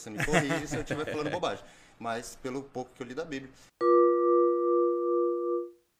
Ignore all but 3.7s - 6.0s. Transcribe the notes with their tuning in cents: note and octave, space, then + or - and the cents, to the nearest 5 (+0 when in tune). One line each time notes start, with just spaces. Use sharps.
F4 +0 B4 -35 D6 +0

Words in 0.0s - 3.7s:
Você me corrige se eu estiver falando bobagem. Mas pelo pouco que eu li da Bíblia.